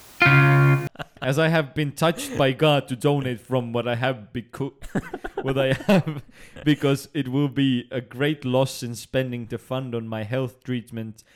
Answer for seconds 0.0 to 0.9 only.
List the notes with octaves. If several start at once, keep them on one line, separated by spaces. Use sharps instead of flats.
C#3 F4